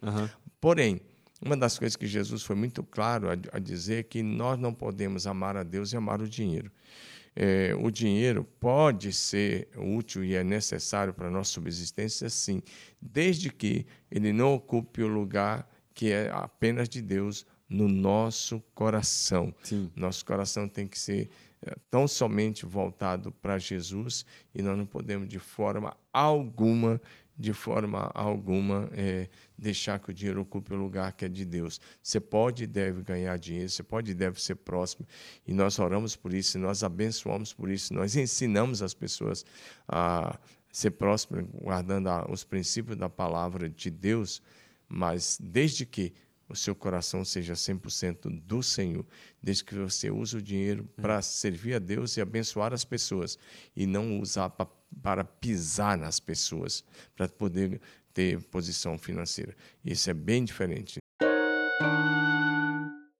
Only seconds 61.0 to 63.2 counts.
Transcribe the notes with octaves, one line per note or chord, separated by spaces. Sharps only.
D#4 A#4 C5 C#5 F#5
D#3 D4 D5